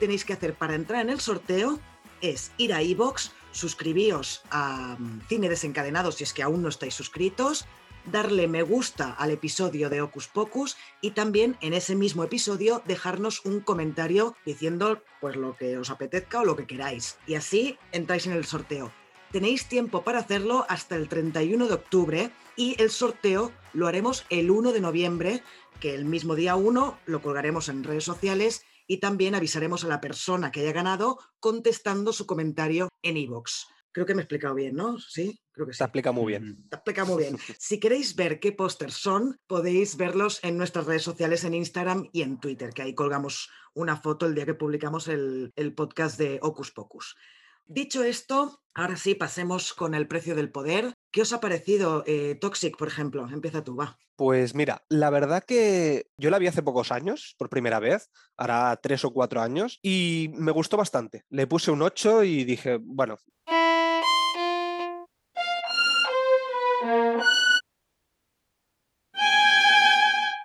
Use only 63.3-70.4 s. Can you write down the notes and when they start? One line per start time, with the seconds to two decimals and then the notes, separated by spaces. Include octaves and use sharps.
63.49 E4
64.04 C6
64.37 F4
65.38 F5
65.70 F6
66.09 C5
66.55 B4
66.85 A#3
67.22 F#6
69.16 G5 G#5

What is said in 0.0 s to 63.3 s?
tenéis que hacer para entrar en el sorteo es ir a iVoox, suscribíos a mm, Cine Desencadenado si es que aún no estáis suscritos, darle me gusta al episodio de Ocus Pocus y también en ese mismo episodio dejarnos un comentario diciendo pues lo que os apetezca o lo que queráis. Y así entráis en el sorteo. Tenéis tiempo para hacerlo hasta el 31 de octubre y el sorteo lo haremos el 1 de noviembre, que el mismo día 1 lo colgaremos en redes sociales y también avisaremos a la persona que haya ganado contestando su comentario en iVoox. Creo que me he explicado bien, ¿no? Sí, creo que sí. Se explica muy bien. Te explica muy bien. Si queréis ver qué pósters son, podéis verlos en nuestras redes sociales, en Instagram y en Twitter, que ahí colgamos una foto el día que publicamos el, el podcast de Ocus Pocus. Dicho esto, ahora sí pasemos con el precio del poder. ¿Qué os ha parecido eh, Toxic, por ejemplo? Empieza tú, va. Pues mira, la verdad que yo la vi hace pocos años, por primera vez, hará tres o cuatro años, y me gustó bastante. Le puse un 8 y dije, bueno,